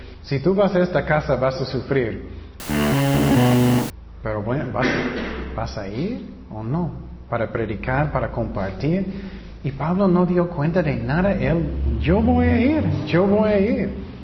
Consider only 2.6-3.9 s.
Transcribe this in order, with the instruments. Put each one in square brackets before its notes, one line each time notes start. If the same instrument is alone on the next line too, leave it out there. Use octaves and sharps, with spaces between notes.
[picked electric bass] D2
C#3
D2
C#4
D2 B2 B3
D2